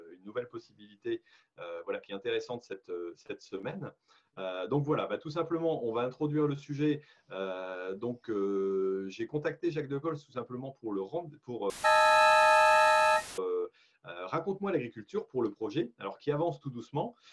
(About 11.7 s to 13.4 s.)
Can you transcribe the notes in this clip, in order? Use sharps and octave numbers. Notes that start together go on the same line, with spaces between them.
D#5 G#5 A5 E6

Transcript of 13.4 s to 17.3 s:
euh, raconte-moi l'agriculture pour le projet, alors qui avance tout doucement.